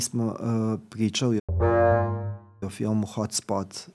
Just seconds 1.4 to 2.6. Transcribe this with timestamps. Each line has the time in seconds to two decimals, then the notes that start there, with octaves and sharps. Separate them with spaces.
1.49 F2
1.60 F#2 A#2
1.91 G#2